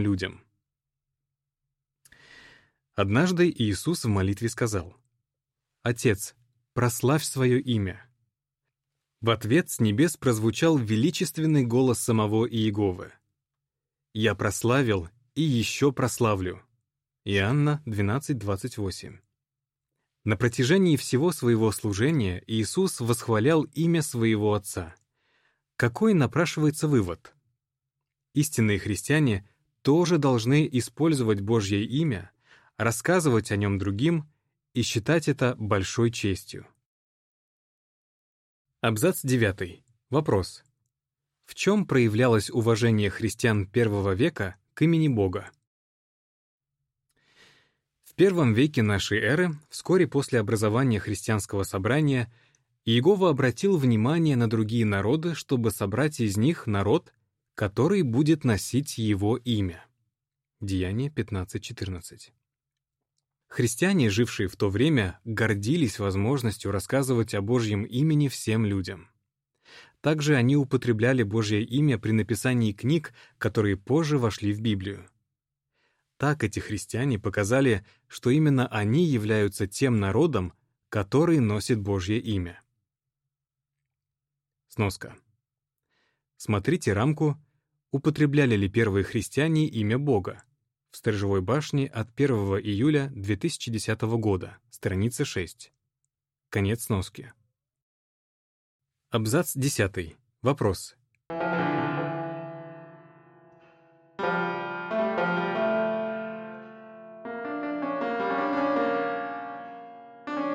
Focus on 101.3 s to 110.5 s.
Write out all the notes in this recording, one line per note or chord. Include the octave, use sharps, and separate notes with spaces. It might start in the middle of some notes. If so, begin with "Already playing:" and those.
Already playing: E3
F3
E3
D3
D3
E3
G3
F3
A3
G3
F3
G3
A3
A#3
D4
D4
C#4
A#3
G3
C#4
D4
D4
C#4
A#3
D4
C#4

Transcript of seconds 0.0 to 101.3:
людям? Однажды Иисус в молитве сказал, «Отец, прославь свое имя». В ответ с небес прозвучал величественный голос самого Иеговы. «Я прославил и еще прославлю». Иоанна 12:28. На протяжении всего своего служения Иисус восхвалял имя своего Отца. Какой напрашивается вывод? Истинные христиане тоже должны использовать Божье имя, рассказывать о нем другим и считать это большой честью. Абзац 9. Вопрос. В чем проявлялось уважение христиан первого века к имени Бога? Первом веке нашей эры, вскоре после образования христианского собрания, Иегова обратил внимание на другие народы, чтобы собрать из них народ, который будет носить его имя. Деяние 15.14. Христиане, жившие в то время, гордились возможностью рассказывать о Божьем имени всем людям. Также они употребляли Божье имя при написании книг, которые позже вошли в Библию. Так эти христиане показали, что именно они являются тем народом, который носит Божье имя. Сноска. Смотрите рамку «Употребляли ли первые христиане имя Бога?» в Сторожевой башне от 1 июля 2010 года, страница 6. Конец сноски. Абзац 10. Вопрос.